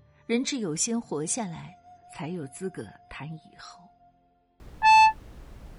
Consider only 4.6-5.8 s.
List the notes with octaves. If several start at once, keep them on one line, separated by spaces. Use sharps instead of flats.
A5